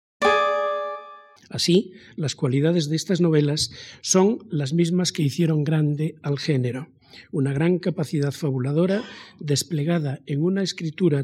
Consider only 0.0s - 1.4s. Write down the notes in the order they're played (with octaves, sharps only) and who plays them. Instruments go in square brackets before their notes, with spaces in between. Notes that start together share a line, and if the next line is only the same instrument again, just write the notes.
[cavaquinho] G#4 D5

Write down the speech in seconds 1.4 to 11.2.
Así, las cualidades de estas novelas son las mismas que hicieron grande al género una gran capacidad fabuladora desplegada en una escritura